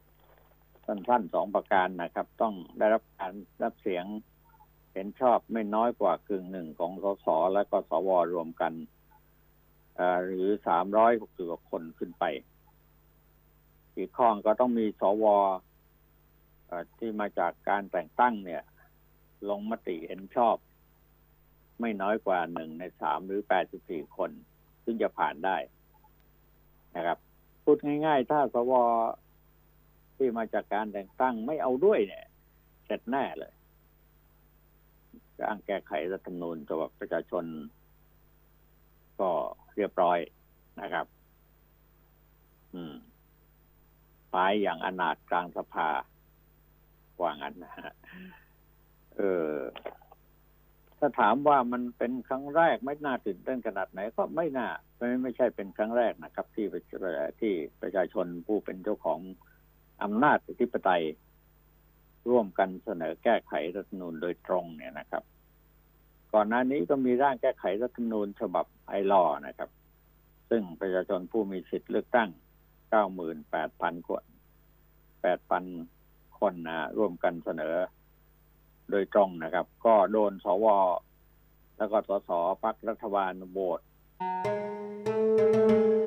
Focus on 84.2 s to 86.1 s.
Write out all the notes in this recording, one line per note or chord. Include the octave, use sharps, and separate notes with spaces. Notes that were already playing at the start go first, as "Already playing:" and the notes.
Already playing: F#3
G#3
A3
G#3
A3
G#3